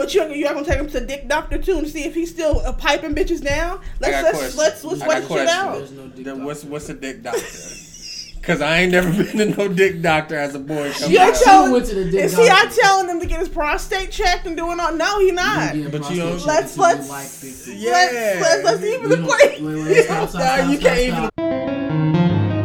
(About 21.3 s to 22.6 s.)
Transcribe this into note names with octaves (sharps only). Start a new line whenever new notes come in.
E4
C4
C#4
D#3
F3
G#2
D#4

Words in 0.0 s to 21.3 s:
But you you're gonna take him to the dick doctor too and see if he's still uh, piping bitches down. Let's got let's questions. let's let's I wait got shit questions. out. There's no dick The- what's what's a dick doctor? Cause I ain't never been to no dick doctor as a boy. You're. She telling went to the dick is he out doctor. telling him to get his prostate checked and doing all? No, he not. You But get you prostate don't- Let's- let's- like Yeah. Let's let's, let's even the don't- play. Wait, wait, stop, stop, stop, you can't even stop.